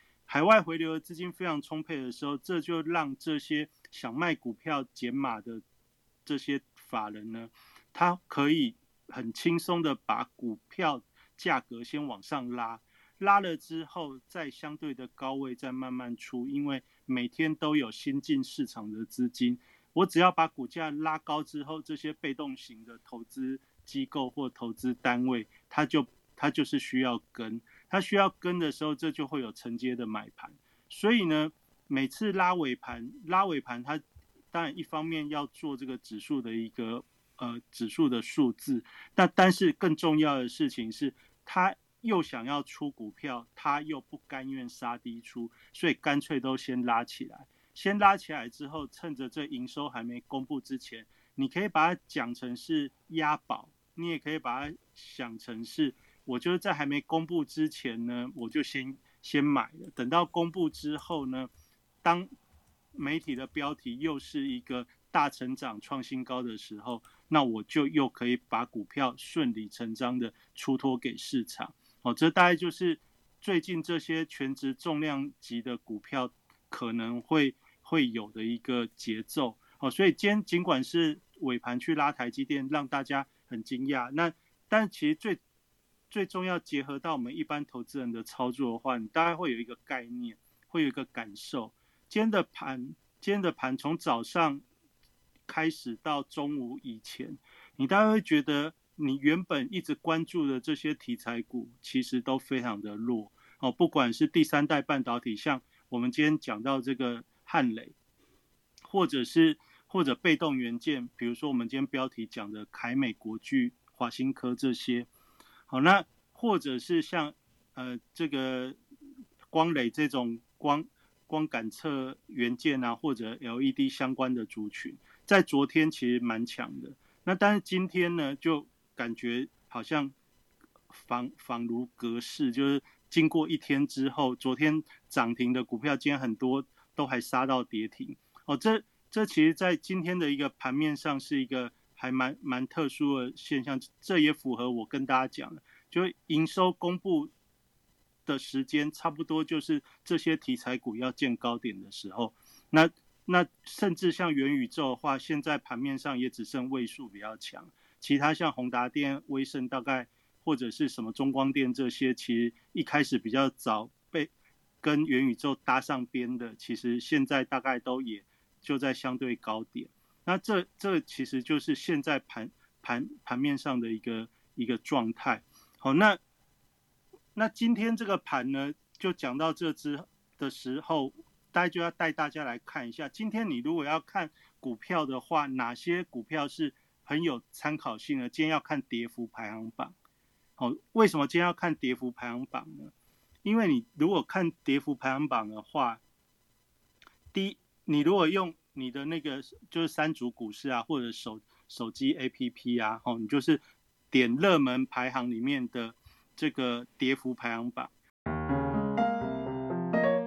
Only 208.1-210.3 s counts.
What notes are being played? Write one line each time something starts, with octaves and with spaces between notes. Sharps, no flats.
D#2
C#3
G#3
A#3 F5
C2
C3
F3
A#3 D#5
C#5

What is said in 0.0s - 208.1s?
海外回流的资金非常充沛的时候，这就让这些想卖股票减码的这些法人呢，他可以很轻松的把股票价格先往上拉。拉了之后，在相对的高位再慢慢出，因为每天都有新进市场的资金，我只要把股价拉高之后，这些被动型的投资机构或投资单位，它就它就是需要跟，它需要跟的时候，这就会有承接的买盘。所以呢，每次拉尾盘，拉尾盘，它当然一方面要做这个指数的一个呃指数的数字，但但是更重要的事情是它。又想要出股票，他又不甘愿杀低出，所以干脆都先拉起来。先拉起来之后，趁着这营收还没公布之前，你可以把它讲成是押宝，你也可以把它想成是，我就是在还没公布之前呢，我就先先买了。等到公布之后呢，当媒体的标题又是一个大成长、创新高的时候，那我就又可以把股票顺理成章的出脱给市场。哦，这大概就是最近这些全职重量级的股票可能会会有的一个节奏。哦，所以今天尽管是尾盘去拉台积电，让大家很惊讶。那但其实最最重要结合到我们一般投资人的操作的话，你大概会有一个概念，会有一个感受。今天的盘，今天的盘从早上开始到中午以前，你大概会觉得。你原本一直关注的这些题材股，其实都非常的弱哦。不管是第三代半导体，像我们今天讲到这个汉磊，或者是或者被动元件，比如说我们今天标题讲的凯美国巨、华新科这些，好，那或者是像呃这个光磊这种光 光感测元件啊，或者 LED 相关的族群，在昨天其实蛮强的。那但是今天呢，就感觉好像仿仿如隔世，就是经过一天之后，昨天涨停的股票，今天很多都还杀到跌停。哦，这这其实，在今天的一个盘面上，是一个还蛮蛮特殊的现象。这也符合我跟大家讲的，就营收公布的时间，差不多就是这些题材股要见高点的时候。那那甚至像元宇宙的话，现在盘面上也只剩位数比较强。其他像宏达电、威盛，大概或者是什么中光电这些，其实一开始比较早被跟元宇宙搭上边的，其实现在大概都也就在相对高点。那这这其实就是现在盘盘盘面上的一个一个状态。好，那那今天这个盘呢，就讲到这之的时候，大家就要带大家来看一下，今天你如果要看股票的话，哪些股票是？很有参考性的。今天要看跌幅排行榜，好，为什么今天要看跌幅排行榜呢？因为你如果看跌幅排行榜的话，第一，你如果用你的那个就是三组股市啊，或者手手机 APP 啊，哦，你就是 点热门排行里面的这个跌幅排行榜，